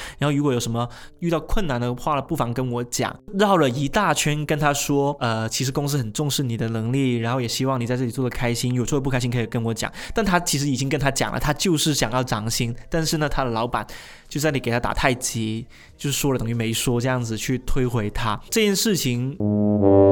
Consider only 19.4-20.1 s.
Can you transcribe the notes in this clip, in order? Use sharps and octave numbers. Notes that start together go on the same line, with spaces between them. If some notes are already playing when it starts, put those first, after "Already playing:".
Already playing: G#2
G2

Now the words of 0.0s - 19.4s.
然后如果有什么遇到困难的话呢，不妨跟我讲。绕了一大圈跟他说，呃，其实公司很重视你的能力，然后也希望你在这里做的开心，有做的不开心可以跟我讲。但他其实已经跟他讲了，他就是想要涨薪，但是呢，他的老板。就在你给他打太极，就是说了等于没说，这样子去推回他这件事情。